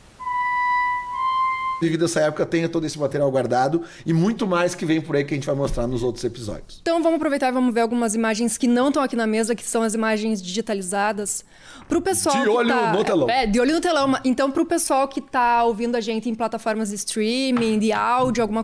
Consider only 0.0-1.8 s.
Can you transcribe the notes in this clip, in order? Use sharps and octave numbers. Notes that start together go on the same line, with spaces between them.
B5
C6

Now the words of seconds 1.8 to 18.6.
vivido essa época tenha todo esse material guardado e muito mais que vem por aí que a gente vai mostrar nos outros episódios. Então vamos aproveitar e vamos ver algumas imagens que não estão aqui na mesa, que são as imagens digitalizadas. Pro pessoal de olho tá... no telão. É, de olho no telão. Então pro pessoal que tá ouvindo a gente em plataformas de streaming, de áudio, alguma